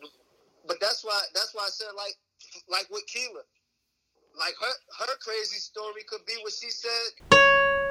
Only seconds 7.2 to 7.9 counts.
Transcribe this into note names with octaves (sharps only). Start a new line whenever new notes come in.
C#5